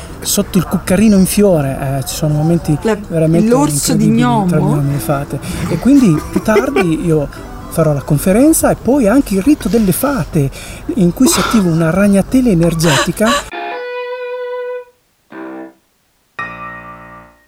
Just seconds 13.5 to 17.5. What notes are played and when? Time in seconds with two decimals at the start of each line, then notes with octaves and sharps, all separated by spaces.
13.53 F4 G#4
13.71 B4
15.32 C2
16.39 A#1 D6 E6 A#6 D#7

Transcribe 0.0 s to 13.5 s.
sotto il cuccarino in fiore, eh, ci sono momenti La- veramente l'orso di gnomo? tra gli gnomi le fate. E quindi più tardi io farò la conferenza e poi anche il rito delle fate in cui si attiva una ragnatela energetica